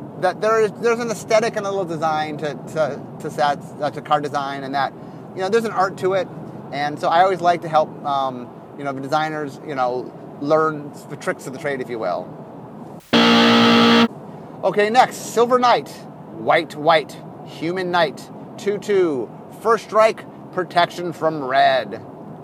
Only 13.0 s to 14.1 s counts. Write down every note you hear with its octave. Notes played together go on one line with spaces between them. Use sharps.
A#3 D4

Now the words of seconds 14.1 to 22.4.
Okay, next Silver Knight, white white, human knight, two two First strike, protection from red.